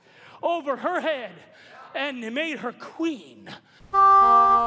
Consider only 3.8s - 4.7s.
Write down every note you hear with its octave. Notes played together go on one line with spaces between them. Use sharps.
G4
A#3
A#3